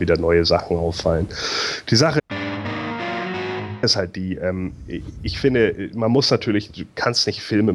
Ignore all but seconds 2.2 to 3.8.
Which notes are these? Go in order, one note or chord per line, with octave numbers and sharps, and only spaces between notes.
G#2 D4
A#3 D#4
F#3 F4
G#2 F#4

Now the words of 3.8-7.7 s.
ist halt die, ähm, ich finde, man muss natürlich, du kannst nicht Filme